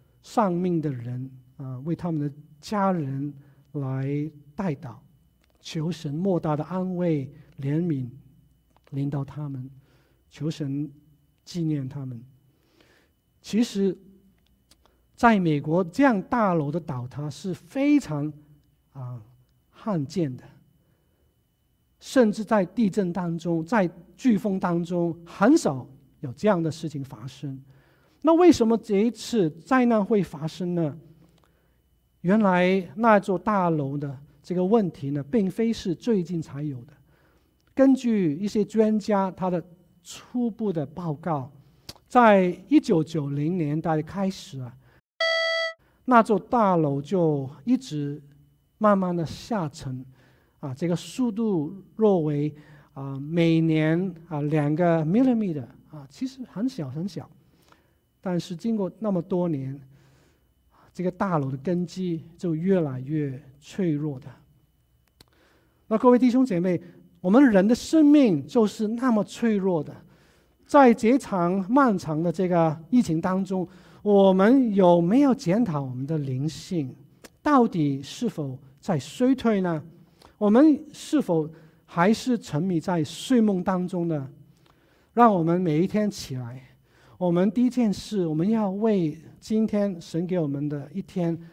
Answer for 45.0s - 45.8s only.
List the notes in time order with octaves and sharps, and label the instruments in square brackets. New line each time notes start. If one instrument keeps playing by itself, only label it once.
[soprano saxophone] E5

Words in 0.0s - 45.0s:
丧命的人啊，为他们的家人来代祷，求神莫大的安慰、怜悯，临到他们，求神纪念他们。其实，在美国这样大楼的倒塌是非常啊罕见的，甚至在地震当中、在飓风当中，很少有这样的事情发生。那为什么这一次灾难会发生呢？原来那座大楼的这个问题呢，并非是最近才有的。根据一些专家他的初步的报告，在一九九零年代开始啊，